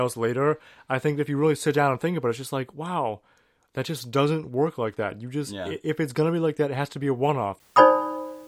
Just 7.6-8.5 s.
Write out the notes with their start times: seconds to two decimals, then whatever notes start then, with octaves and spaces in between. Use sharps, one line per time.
7.76 D#4 C5 D5 G#5 B5 D#6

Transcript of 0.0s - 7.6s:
else later. I think if you really sit down and think about it, it's just like, wow, that just doesn't work like that. You just, Yeah. if it's going to be like that, it has to be a one off.